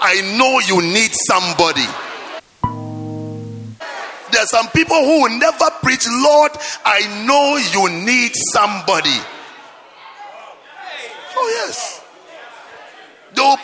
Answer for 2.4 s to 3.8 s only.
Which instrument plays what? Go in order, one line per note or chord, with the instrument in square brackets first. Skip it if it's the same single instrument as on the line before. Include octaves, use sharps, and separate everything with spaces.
[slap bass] A2 B3 [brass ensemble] D#3 [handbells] B5